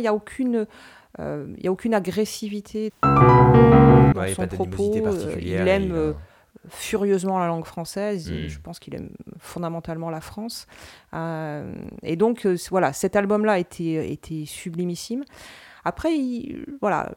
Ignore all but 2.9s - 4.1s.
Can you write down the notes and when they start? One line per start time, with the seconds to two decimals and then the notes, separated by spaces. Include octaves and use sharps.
3.03 C#2 E6
3.16 B2 D6
3.29 B5
3.37 C#2
3.54 A#3
3.72 C#2
3.89 B2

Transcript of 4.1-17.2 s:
dans Ouais, son propos. euh, il aime euh, furieusement la langue française. Mm. je pense qu'il aime fondamentalement la France. Euh, et donc, euh, voilà, cet album-là était, était sublimissime. Après, il, voilà,